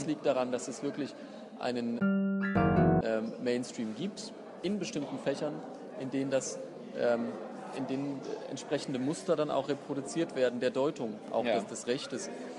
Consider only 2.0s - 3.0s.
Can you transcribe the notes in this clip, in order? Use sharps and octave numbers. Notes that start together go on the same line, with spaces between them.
G3 F6
D6 E6 F6 G#6 A6 B6
F#1 D#2 F5 D6 E7
E3 B3 D#4 F#4 E5